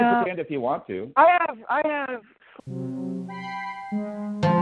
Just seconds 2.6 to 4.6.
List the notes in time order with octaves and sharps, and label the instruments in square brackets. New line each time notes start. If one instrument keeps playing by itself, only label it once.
[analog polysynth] C3 F#3
G5 B5 C7
G#3
[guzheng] F3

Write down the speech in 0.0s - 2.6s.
can pretend if you want to. I have I have